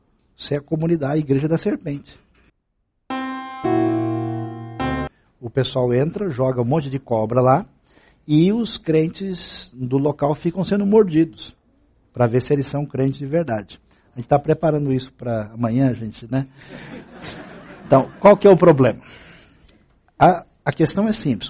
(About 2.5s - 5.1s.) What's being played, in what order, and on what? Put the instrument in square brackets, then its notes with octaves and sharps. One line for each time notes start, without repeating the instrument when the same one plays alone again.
[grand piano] C4
[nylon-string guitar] A#2 E4 F#4
[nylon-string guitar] D2 B2 [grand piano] C4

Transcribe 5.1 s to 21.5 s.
O pessoal entra, joga um monte de cobra lá e os crentes do local ficam sendo mordidos para ver se eles são crentes de verdade. A gente está preparando isso para amanhã, gente, né? Então, qual que é o problema? A, a questão é simples.